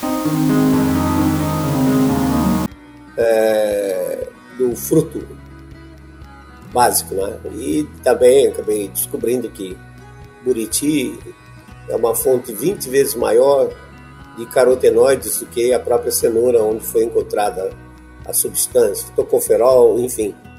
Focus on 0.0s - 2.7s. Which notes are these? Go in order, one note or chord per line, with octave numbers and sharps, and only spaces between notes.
C4 D#4
D#3
G#3
F2
D#4
D#3
D#4
C#3
C4
G#3
D#2 A#3
D#4
F#3